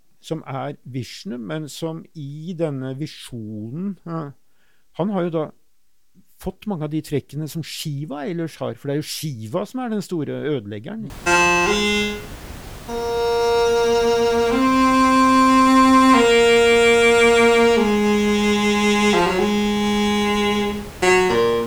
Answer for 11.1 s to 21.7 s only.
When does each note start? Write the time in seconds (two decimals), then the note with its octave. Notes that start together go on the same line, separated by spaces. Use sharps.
11.27 F3
11.67 G#3
12.89 A#3
14.52 C4
16.15 A#3
17.77 G#3
19.14 F3
19.27 F#3
19.39 G#3
21.03 F#3
21.29 A#2